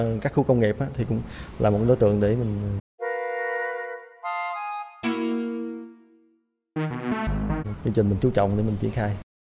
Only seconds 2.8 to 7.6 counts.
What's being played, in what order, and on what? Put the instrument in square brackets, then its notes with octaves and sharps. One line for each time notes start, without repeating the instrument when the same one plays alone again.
[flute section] F#4 A#4 B4 F5
F5 A5 C6 D#6
G#5 D#6
[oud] A#3 E4 F#4
[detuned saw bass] D#3
B2
A3
G#1
D#3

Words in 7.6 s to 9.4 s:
chương trình mình chú trọng để mình triển khai.